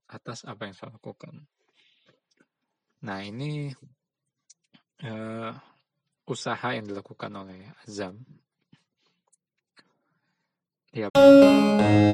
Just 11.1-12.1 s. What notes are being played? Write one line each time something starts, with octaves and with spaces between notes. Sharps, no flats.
C#4
G#3
G#2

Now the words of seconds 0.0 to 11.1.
atas apa yang saya lakukan. Nah ini uh, usaha yang dilakukan oleh Azam. Ya